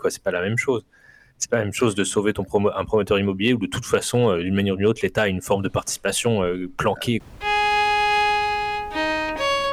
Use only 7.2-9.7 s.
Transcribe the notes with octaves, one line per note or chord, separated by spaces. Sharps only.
G#4
D#4
C#5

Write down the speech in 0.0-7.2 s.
Quoi, c'est pas la même chose. C'est pas la même chose de sauver ton promo un promoteur immobilier où de toute façon, euh, d'une manière ou d'une autre, l'État a une forme de participation euh, planquée